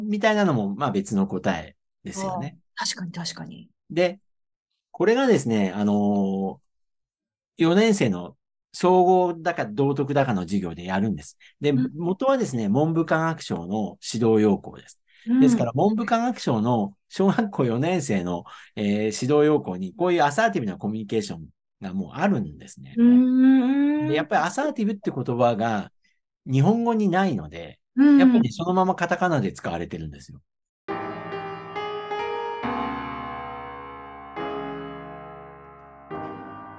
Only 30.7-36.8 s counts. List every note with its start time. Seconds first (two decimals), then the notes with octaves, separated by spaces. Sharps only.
30.88 A#1 G#2 E3 G4
31.32 G4
31.76 G#4
32.11 G#4
32.19 A#4
32.63 C#2 B2
34.36 C#2 C#3 E3 G#4
36.10 G#1 G2 D#3 G4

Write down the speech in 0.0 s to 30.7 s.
みたいなのも、まあ別の答えですよね。確かに確かに。で、これがですね、あのー、4年生の 総合だか道徳だかの授業でやるんです。で、うん元はですね、文部科学省の指導要項です。ですから、文部科学省の小学校4年生の、えー指導要項に、こういうアサーティブなコミュニケーションがもうあるんですね。うん。でやっぱりアサーティブって言葉が日本語にないので、うんやっぱりそのままカタカナで使われてるんですよ。